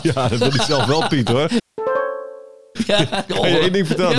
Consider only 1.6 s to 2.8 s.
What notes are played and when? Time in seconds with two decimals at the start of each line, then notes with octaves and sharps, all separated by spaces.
1.78 A4
1.87 C5
1.95 C#5